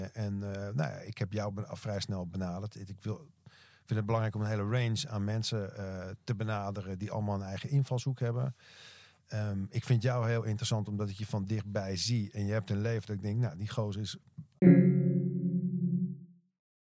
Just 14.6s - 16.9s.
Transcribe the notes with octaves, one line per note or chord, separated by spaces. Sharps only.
C#3 F3 F#3